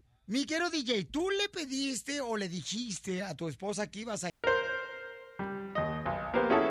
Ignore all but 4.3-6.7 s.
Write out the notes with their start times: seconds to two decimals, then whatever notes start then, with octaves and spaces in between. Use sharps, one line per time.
4.44 A#4 C5
5.39 G3
5.75 D#2 D#5
6.06 B1
6.34 A#3 B3 G4 C5
6.50 C#4 E4 F#4 G#4 A4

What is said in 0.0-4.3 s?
Mi querido DJ, ¿tú le pediste o le dijiste a tu esposa que ibas a